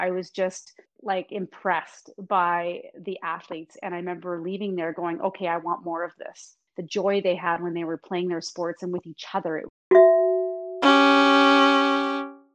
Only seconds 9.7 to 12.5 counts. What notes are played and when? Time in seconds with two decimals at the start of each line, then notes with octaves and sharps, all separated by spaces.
9.91 F#4 E5
10.82 C#4 G4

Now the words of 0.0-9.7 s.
I was just like impressed by the athletes. And I remember leaving there going, okay, I want more of this. The joy they had when they were playing their sports and with each other, it